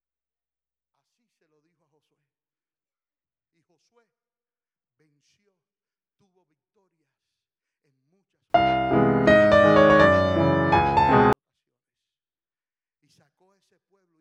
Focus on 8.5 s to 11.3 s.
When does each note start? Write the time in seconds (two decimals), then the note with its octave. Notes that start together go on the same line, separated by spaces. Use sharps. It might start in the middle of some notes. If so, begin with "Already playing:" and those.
8.54 C2 F5
8.91 C3 E3 G#3 B3
9.27 G#2 D#5
9.52 D5
9.63 D#3 G#3
9.76 C#5
9.90 C#5
10.00 F#2 D5
10.36 C#3 E3
10.72 C#2 G#5
10.97 A5
11.09 B2 G#3 C4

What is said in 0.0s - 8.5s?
Así se lo dijo a Josué. Y Josué venció, tuvo victorias en muchas